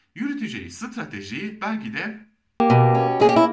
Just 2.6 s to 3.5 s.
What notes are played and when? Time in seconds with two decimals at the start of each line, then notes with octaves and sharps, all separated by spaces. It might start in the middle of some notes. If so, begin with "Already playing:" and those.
Already playing: A#3 G4
2.70 B2
2.95 C#4
3.20 A#3 G#4
3.29 G4
3.36 E4